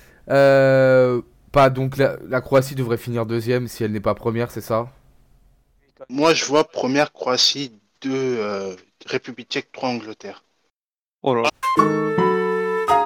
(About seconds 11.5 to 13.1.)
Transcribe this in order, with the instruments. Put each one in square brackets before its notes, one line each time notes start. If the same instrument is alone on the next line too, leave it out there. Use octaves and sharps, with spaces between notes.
[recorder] C6
[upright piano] D#3 G#3 C#6 [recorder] A4
[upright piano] F#3 B5
[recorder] G#4 [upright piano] F5 A#5 D#6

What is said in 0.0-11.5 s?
Euh, pas donc la, la Croatie devrait finir deuxième si elle n'est pas première, c'est ça? Moi, je vois première Croatie, deux euh, République tchèque, trois Angleterre. Oh là là.